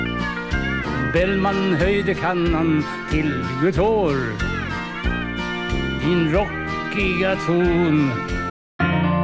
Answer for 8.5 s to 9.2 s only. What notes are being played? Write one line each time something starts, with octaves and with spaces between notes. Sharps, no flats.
F2 D3 F3 F4
D#4
D4 F4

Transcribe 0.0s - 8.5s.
Bellman höjde kannan till Gutor Din rockiga ton